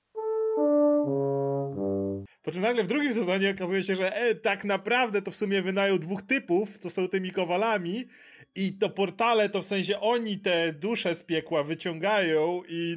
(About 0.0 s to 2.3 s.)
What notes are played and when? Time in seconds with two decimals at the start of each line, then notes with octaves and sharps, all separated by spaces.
0.17 A4
0.57 D4
1.05 C#3
1.74 G2